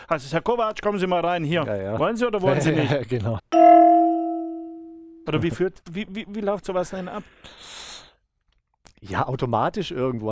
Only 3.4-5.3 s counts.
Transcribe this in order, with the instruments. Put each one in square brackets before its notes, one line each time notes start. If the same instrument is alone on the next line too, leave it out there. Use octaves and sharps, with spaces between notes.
[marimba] E4 E5 F5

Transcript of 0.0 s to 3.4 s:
Heißt es, Herr Kovac, kommen Sie mal rein hier. Ja. Wollen Sie oder wollen Sie nicht? genau.